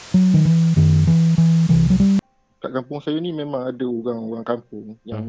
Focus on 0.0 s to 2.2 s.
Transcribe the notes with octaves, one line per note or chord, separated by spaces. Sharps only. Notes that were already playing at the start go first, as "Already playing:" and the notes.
F#3
D#3
E3
F#2 D#3
E3
E3
C2 C3 E3
F#3
G3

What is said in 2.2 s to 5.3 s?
Kat kampung saya ni memang ada orang-orang kampung yang Hmm.